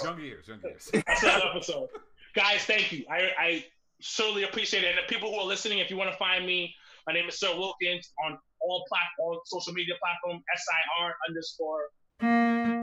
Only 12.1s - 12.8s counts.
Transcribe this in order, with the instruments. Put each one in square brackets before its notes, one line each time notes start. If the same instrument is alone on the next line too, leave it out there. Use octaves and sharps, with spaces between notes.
[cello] A#3